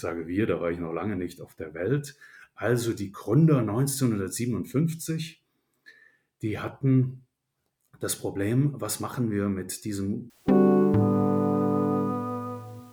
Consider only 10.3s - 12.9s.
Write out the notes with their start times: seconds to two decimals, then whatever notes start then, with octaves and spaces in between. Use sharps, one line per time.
10.48 D3 G3 C4 F#4
10.94 A2 B3